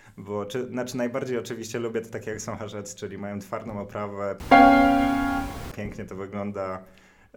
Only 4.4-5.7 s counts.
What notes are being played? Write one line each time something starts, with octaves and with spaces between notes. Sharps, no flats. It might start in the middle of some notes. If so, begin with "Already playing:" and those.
B3 C#4 C#5 F5 G5 C7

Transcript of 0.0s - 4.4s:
Bo, czy, znaczy najbardziej oczywiście lubię to takie jak są Harzec, czyli mają twardą oprawę,